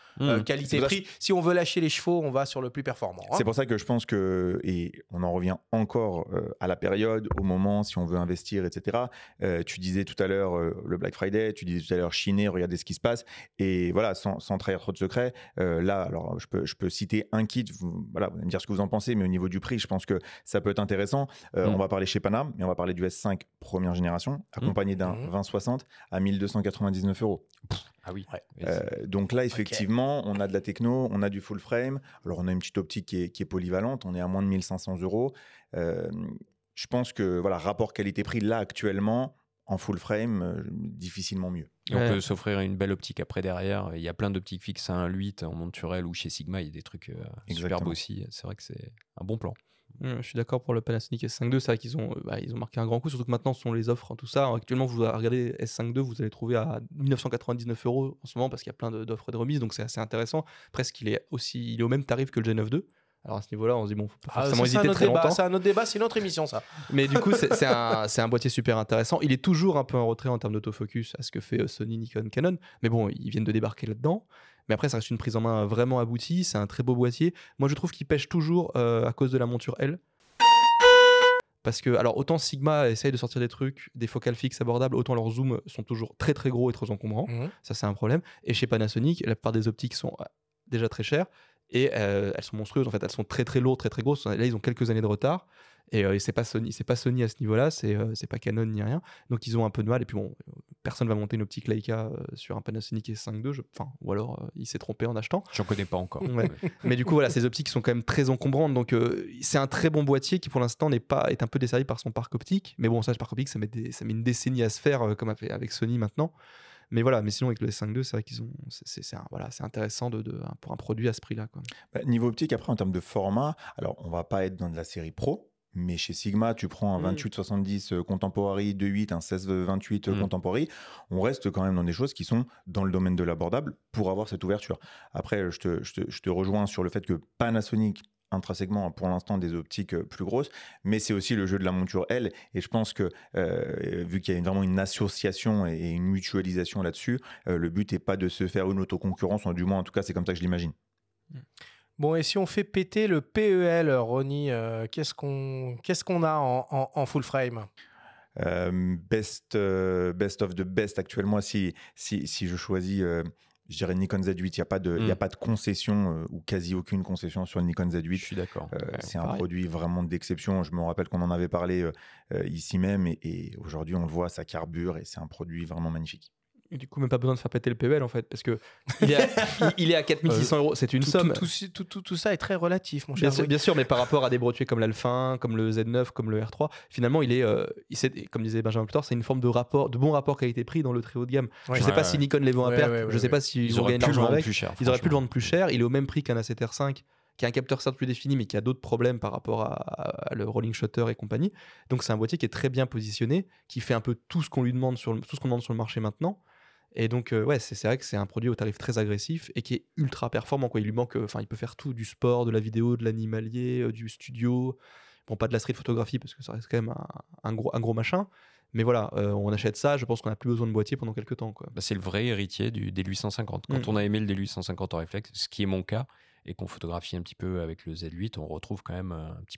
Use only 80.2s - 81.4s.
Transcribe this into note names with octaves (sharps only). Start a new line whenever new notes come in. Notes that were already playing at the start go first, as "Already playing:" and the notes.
A#5
B4